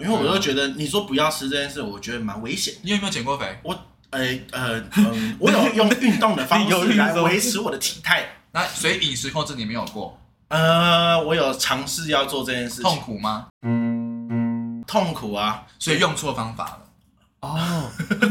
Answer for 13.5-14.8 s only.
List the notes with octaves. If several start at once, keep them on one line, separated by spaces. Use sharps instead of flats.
A#2
A#2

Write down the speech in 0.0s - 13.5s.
因为我就觉得你说不要吃这件事，我觉得蛮危险。你有没有减过肥？我。哎呃嗯，我有用运动的方式来维持我的体态。那所以饮食控制你没有过？呃，我有尝试要做这件事情。痛苦吗？